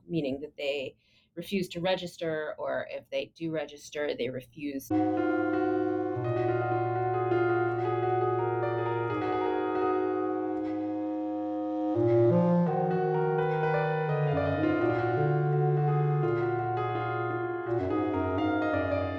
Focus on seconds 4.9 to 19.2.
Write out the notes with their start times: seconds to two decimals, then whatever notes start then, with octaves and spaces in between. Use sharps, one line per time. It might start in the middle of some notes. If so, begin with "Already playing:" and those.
Already playing: G#2 F#4
5.17 F4
5.53 F#4
6.16 B2
6.24 A#2 D#5
6.36 F#4
6.49 F4
6.61 F#4
6.72 F4
6.95 F#4
7.14 G#4
7.31 F4
7.49 F#4
7.67 F#4
7.78 F#4
7.85 G#4
8.03 F#4
8.21 G#4
8.39 A#4
8.63 D5
8.78 G#4
8.86 A#4
9.10 G#2 G#4
9.21 F#4
9.32 G#4
9.41 A#4
9.46 G#4
9.75 F#4
9.81 G#4
11.96 A#2
12.32 F3
12.67 D#3 F#4
12.91 F#4
13.14 A#4
13.38 B4
13.53 A#4
13.63 B4
13.74 D5
14.09 D3 D#5
14.27 F5
14.33 F#2 D5
14.45 D#5
14.57 G#2
14.63 F4
14.81 A#2 F#4
14.90 F4
14.98 F#4
15.17 D3
15.52 F#4
15.77 F#4
15.88 G#4
16.23 A#2 F4
16.41 F#4
16.59 F#4
16.77 G#4
16.89 F#4
16.95 F4
17.31 F4
17.66 A#2 F#4
17.80 F#2
17.90 G#2 G#4
18.13 F#2 A#4
18.38 G#2 F5
18.62 D#5
18.73 F#2 D5
18.91 D5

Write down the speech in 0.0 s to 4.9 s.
meaning that they refuse to register, or if they do register, they refuse